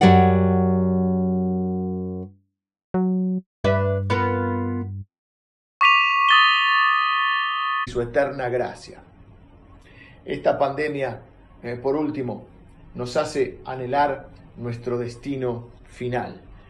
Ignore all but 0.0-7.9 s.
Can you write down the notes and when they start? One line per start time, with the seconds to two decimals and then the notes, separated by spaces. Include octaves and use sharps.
0.01 F#2 D#3 F#3 G4 D5 F#5
2.94 F#3
3.64 G2 D4 B4 E5
4.10 B3 F4 A#4
5.81 C#6 D6 B6 D#7 F7
6.29 D#6 A6 G7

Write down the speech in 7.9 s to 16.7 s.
su eterna gracia. Esta pandemia, eh, por último, nos hace anhelar nuestro destino final.